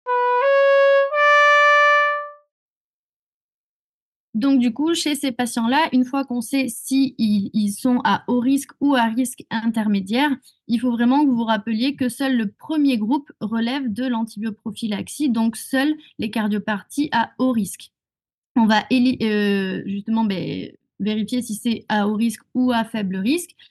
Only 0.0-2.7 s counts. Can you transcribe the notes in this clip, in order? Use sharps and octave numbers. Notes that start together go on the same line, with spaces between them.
B4
C#5
D5